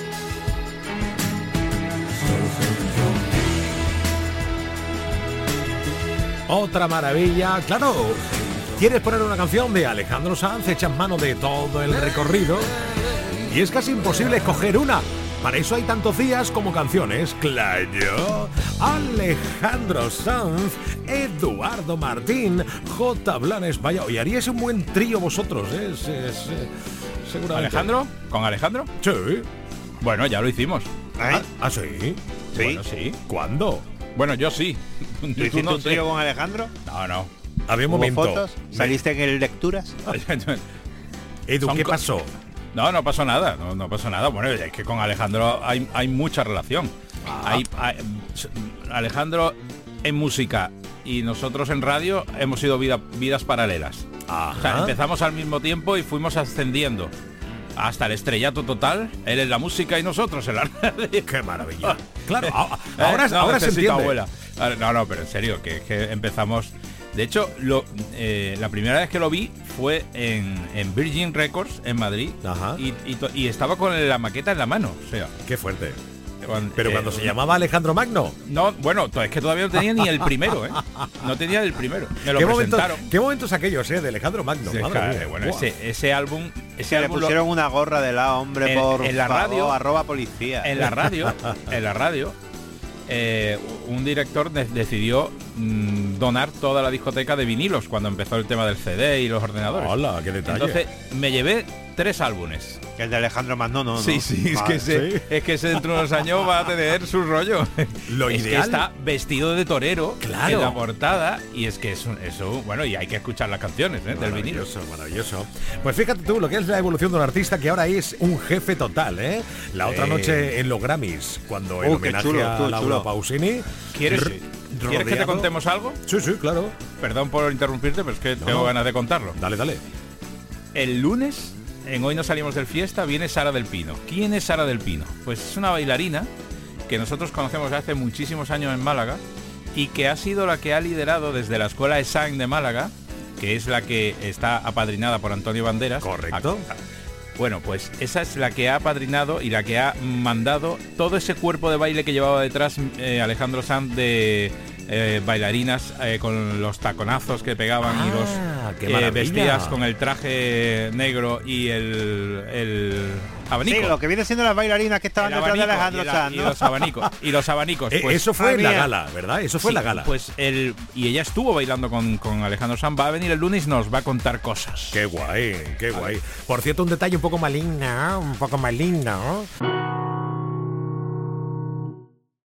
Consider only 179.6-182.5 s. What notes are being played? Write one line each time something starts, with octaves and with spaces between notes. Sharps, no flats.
B2 D#3 F#4 F#5